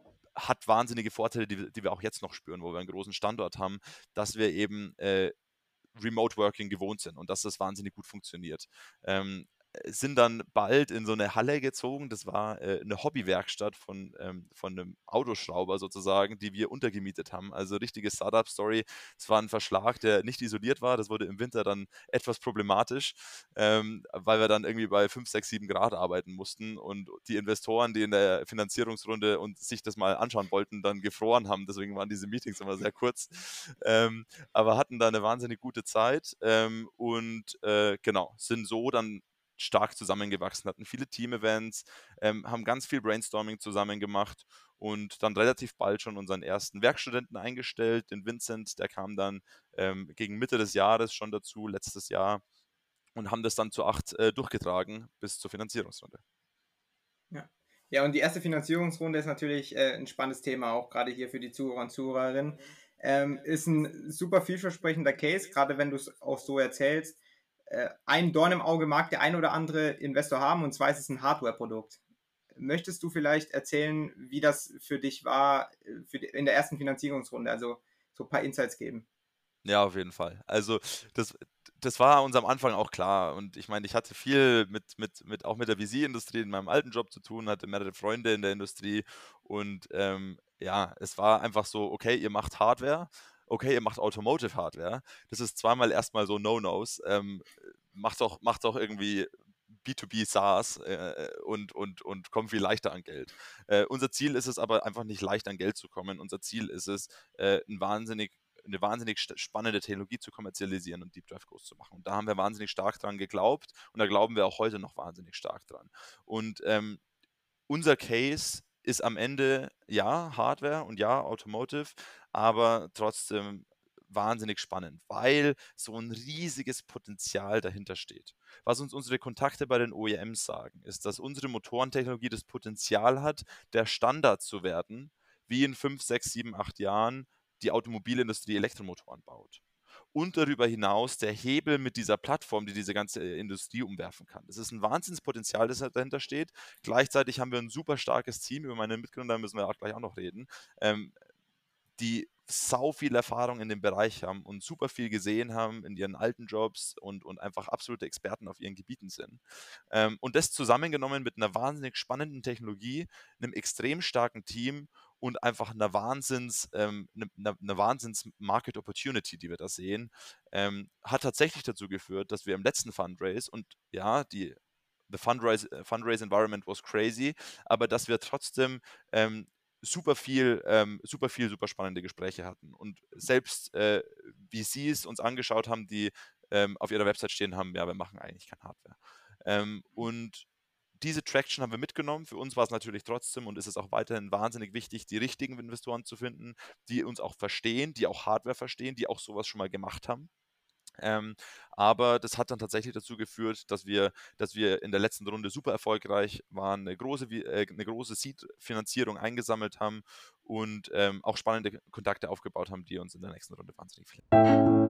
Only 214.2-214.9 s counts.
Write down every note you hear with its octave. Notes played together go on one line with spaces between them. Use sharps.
A2 E5 G5
C#4
A2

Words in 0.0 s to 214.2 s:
hat wahnsinnige Vorteile, die, die, wir auch jetzt noch spüren, wo wir einen großen Standort haben, dass wir eben äh, Remote Working gewohnt sind und dass das wahnsinnig gut funktioniert. Ähm, sind dann bald in so eine Halle gezogen. Das war äh, eine Hobbywerkstatt von, ähm, von einem Autoschrauber sozusagen, die wir untergemietet haben. Also richtige Startup-Story. Es war ein Verschlag, der nicht isoliert war. Das wurde im Winter dann etwas problematisch, ähm, weil wir dann irgendwie bei 5, 6, 7 Grad arbeiten mussten und die Investoren, die in der Finanzierungsrunde und sich das mal anschauen wollten, dann gefroren haben. Deswegen waren diese Meetings immer sehr kurz. Ähm, aber hatten da eine wahnsinnig gute Zeit ähm, und äh, genau, sind so dann stark zusammengewachsen, hatten viele Team-Events, ähm, haben ganz viel Brainstorming zusammen gemacht und dann relativ bald schon unseren ersten Werkstudenten eingestellt, den Vincent, der kam dann ähm, gegen Mitte des Jahres schon dazu, letztes Jahr, und haben das dann zu acht äh, durchgetragen bis zur Finanzierungsrunde. Ja. ja, und die erste Finanzierungsrunde ist natürlich äh, ein spannendes Thema, auch gerade hier für die Zuhörer und Zuhörerinnen. Ähm, ist ein super vielversprechender Case, gerade wenn du es auch so erzählst äh, ein Dorn im Auge mag der ein oder andere Investor haben und zwar ist es ein Hardware-Produkt. Möchtest du vielleicht erzählen, wie das für dich war äh, für die, in der ersten Finanzierungsrunde, also so ein paar Insights geben? Ja, auf jeden Fall. Also das, das war uns am Anfang auch klar. Und ich meine, ich hatte viel mit, mit, mit auch mit der VC-Industrie in meinem alten Job zu tun, hatte mehrere Freunde in der Industrie und ähm, ja, es war einfach so, okay, ihr macht Hardware, okay, ihr macht Automotive Hardware. Das ist zweimal erstmal so No-Nos. Ähm, macht doch, macht doch irgendwie B2B SaaS äh, und, und, und kommt viel leichter an Geld. Äh, unser Ziel ist es aber einfach nicht leicht an Geld zu kommen. Unser Ziel ist es, äh, ein wahnsinnig eine wahnsinnig spannende Technologie zu kommerzialisieren und Deep Drive groß zu machen. Und da haben wir wahnsinnig stark dran geglaubt und da glauben wir auch heute noch wahnsinnig stark dran. Und ähm, unser Case ist am Ende ja Hardware und ja Automotive, aber trotzdem wahnsinnig spannend, weil so ein riesiges Potenzial dahinter steht. Was uns unsere Kontakte bei den OEMs sagen, ist, dass unsere Motorentechnologie das Potenzial hat, der Standard zu werden, wie in 5, 6, 7, 8 Jahren die Automobilindustrie Elektromotoren baut und darüber hinaus der Hebel mit dieser Plattform, die diese ganze äh, Industrie umwerfen kann. Das ist ein Wahnsinnspotenzial, das dahinter steht. Gleichzeitig haben wir ein super starkes Team, über meine Mitgründer müssen wir auch gleich auch noch reden, ähm, die sau viel Erfahrung in dem Bereich haben und super viel gesehen haben in ihren alten Jobs und, und einfach absolute Experten auf ihren Gebieten sind. Ähm, und das zusammengenommen mit einer wahnsinnig spannenden Technologie, einem extrem starken Team und einfach einer Wahnsinns, ähm, einer, einer Wahnsinns Market Opportunity, die wir da sehen, ähm, hat tatsächlich dazu geführt, dass wir im letzten Fundraise und ja, die the fundraise, äh, fundraise environment was crazy, aber dass wir trotzdem ähm, super viel, ähm, super viel, super spannende Gespräche hatten. Und selbst äh, VCs uns angeschaut haben, die ähm, auf ihrer Website stehen haben, ja, wir machen eigentlich kein Hardware. Ähm, und diese Traction haben wir mitgenommen. Für uns war es natürlich trotzdem und ist es auch weiterhin wahnsinnig wichtig, die richtigen Investoren zu finden, die uns auch verstehen, die auch Hardware verstehen, die auch sowas schon mal gemacht haben. Ähm, aber das hat dann tatsächlich dazu geführt, dass wir, dass wir in der letzten Runde super erfolgreich waren, eine große, äh, große Seed-Finanzierung eingesammelt haben und ähm, auch spannende Kontakte aufgebaut haben, die uns in der nächsten Runde wahnsinnig viel